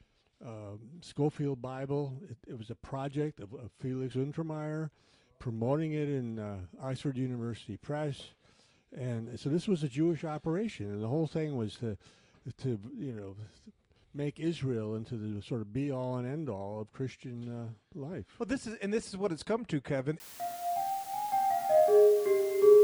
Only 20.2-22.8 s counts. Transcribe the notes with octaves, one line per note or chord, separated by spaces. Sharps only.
F5
G5
G#5
G5
F5
D#5
G#4
G4
G#4